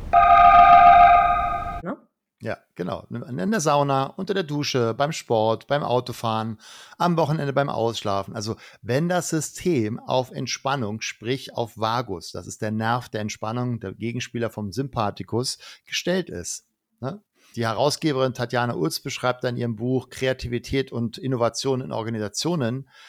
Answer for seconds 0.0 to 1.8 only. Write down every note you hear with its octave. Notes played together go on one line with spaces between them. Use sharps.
F5 G5 D#6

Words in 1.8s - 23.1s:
Ne? Ja, genau. In der Sauna, unter der Dusche, beim Sport, beim Autofahren, am Wochenende beim Ausschlafen. Also wenn das System auf Entspannung, sprich auf Vagus, das ist der Nerv der Entspannung, der Gegenspieler vom Sympathikus, gestellt ist. Ne? Die Herausgeberin Tatjana Ulz beschreibt in ihrem Buch Kreativität und Innovation in Organisationen,